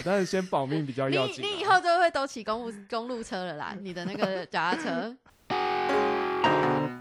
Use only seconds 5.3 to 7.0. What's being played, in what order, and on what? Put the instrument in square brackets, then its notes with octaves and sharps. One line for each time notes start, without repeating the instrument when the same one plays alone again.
[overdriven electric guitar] F#4 G#4
[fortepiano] G#3 C#4
[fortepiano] B1 D#4 [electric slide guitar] D3 C5 A#5
[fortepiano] B2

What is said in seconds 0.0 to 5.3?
但是先保命比较要紧。你你以后就会都骑公路公路车了啦，你的那个脚踏车。